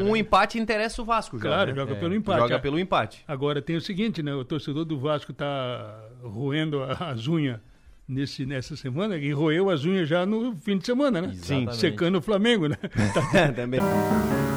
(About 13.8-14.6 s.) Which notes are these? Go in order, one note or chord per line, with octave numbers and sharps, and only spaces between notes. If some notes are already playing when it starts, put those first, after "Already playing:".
Already playing: G#2 E3 G3 G4
G#2
D2
C#3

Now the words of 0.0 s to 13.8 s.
um empate interessa o Vasco, já, Claro, né? joga É, pelo empate. Joga pelo empate. Agora tem o seguinte, né? O torcedor do Vasco tá roendo a- as unhas nesse, nessa semana e roeu as unhas já no fim de semana, né? Exatamente. Secando o Flamengo, né? Tá, Também.